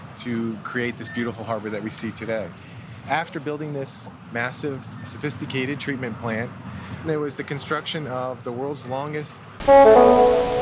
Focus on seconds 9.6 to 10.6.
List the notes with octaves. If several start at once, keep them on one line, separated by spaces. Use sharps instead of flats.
C#4
A3
B3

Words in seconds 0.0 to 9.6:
to create this beautiful harbor that we see today. After building this massive, sophisticated treatment plant, there was the construction of the world's longest